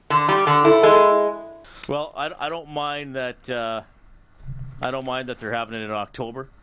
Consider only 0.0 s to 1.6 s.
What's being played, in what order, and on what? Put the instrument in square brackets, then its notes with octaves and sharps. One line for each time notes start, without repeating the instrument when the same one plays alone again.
[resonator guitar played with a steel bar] D3
G3
D3
[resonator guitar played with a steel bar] E4 [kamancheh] A4
[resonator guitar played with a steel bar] G#3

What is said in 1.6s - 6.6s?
Well, I, I don't mind that. Uh, I don't mind that they're having it in October.